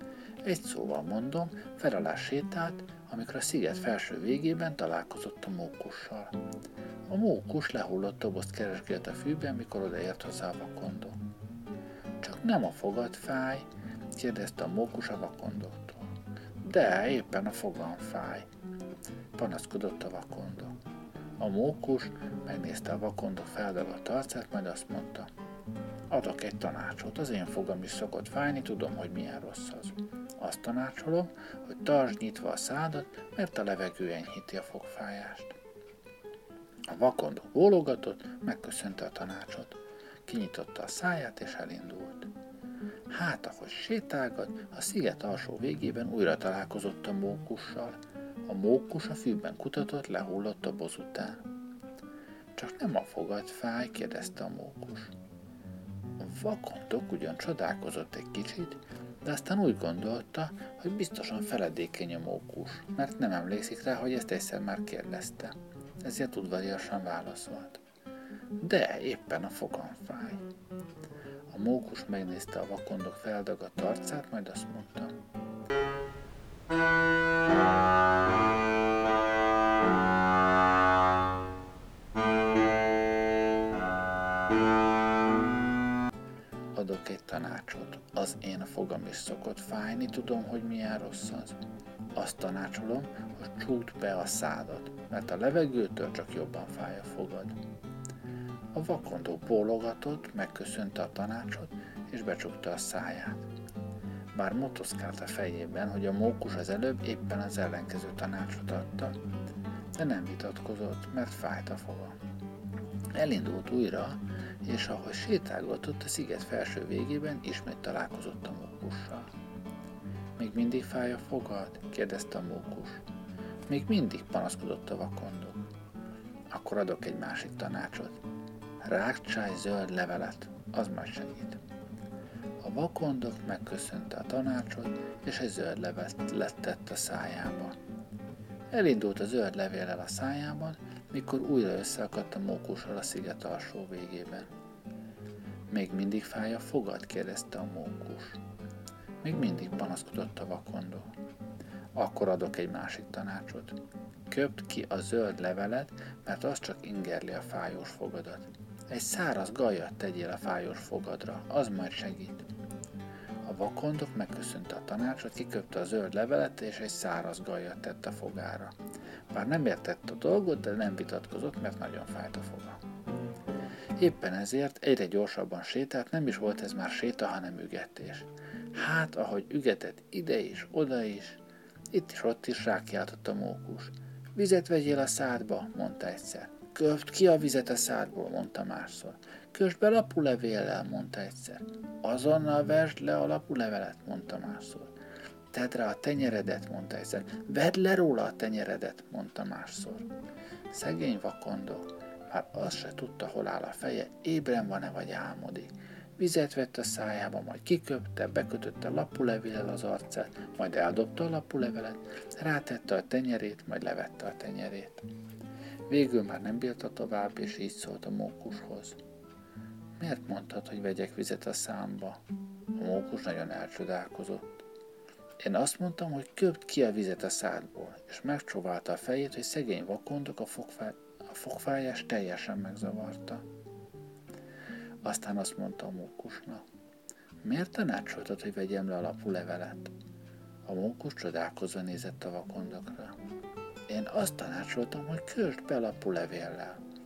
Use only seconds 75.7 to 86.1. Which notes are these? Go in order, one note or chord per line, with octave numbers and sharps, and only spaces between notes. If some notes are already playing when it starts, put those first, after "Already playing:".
Already playing: C#3
E3
F#2
A2
A2
F#2
A2
A2
F#2
A2
B2